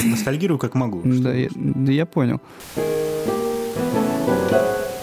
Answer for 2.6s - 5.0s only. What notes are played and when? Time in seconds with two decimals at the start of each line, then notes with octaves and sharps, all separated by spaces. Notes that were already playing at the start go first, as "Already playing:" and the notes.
2.76 D#3 G#4
3.26 A#3 G4
3.76 E3 B3
3.92 C#3 E3 A3 B3 C#4 A4
4.27 F#2 C3 F#3 D4 G4 B4
4.51 G#4 C5 C#5 E5 F#5